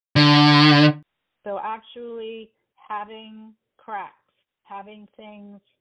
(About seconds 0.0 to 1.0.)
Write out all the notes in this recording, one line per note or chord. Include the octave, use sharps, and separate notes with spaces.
D3